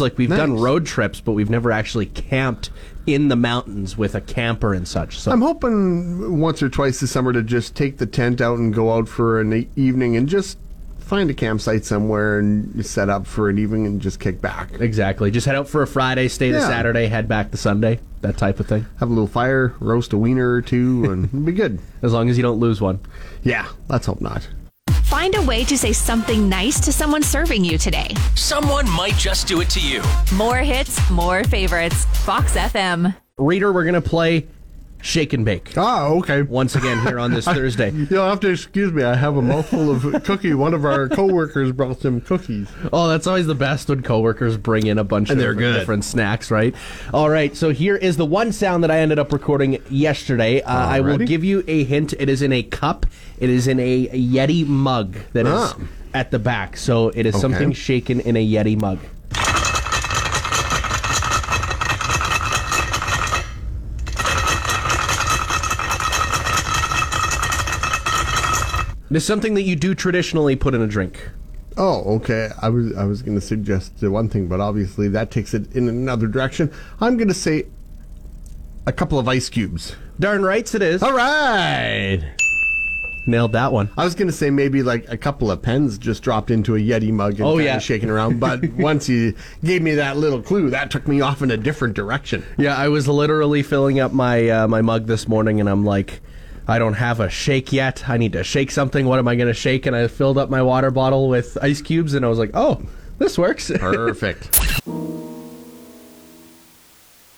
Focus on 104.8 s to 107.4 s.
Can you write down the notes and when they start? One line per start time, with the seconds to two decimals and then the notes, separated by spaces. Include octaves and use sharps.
104.86 E2 A#3 D#4 E4